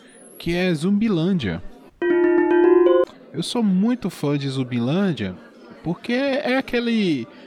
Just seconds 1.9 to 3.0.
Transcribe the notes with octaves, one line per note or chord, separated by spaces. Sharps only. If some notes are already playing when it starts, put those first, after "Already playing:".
F4
D#4
D#4
D#4
F4
F#4
C5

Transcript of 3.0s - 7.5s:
Eu sou muito fã de Zumbilândia porque é aquele